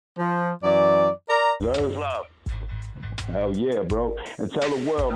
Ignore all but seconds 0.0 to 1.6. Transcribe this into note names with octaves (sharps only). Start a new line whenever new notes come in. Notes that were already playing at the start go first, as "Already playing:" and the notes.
F3
F#2 E3 D5
A#4 D5 A#5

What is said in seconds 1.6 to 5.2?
sir. Love. Hell yeah, bro. And tell the world,